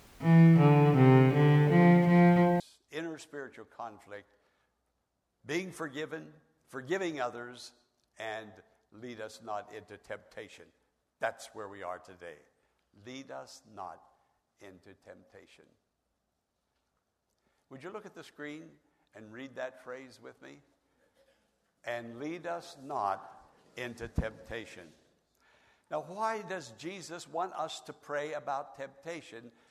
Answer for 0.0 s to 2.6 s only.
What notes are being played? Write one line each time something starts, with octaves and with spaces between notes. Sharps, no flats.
E3
D3
C3
D3
F3
F3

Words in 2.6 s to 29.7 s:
inner spiritual conflict, being forgiven, forgiving others, and lead us not into temptation. That's where we are today. Lead us not into temptation. Would you look at the screen and read that phrase with me? And lead us not into temptation. Now, why does Jesus want us to pray about temptation